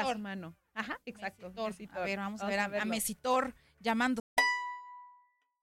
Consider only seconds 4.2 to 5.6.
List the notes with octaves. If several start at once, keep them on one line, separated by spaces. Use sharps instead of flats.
B5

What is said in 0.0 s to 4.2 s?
a su mano. Ajá, exacto. Mesitor. A ver, vamos a ver a, a. Mesitor llamando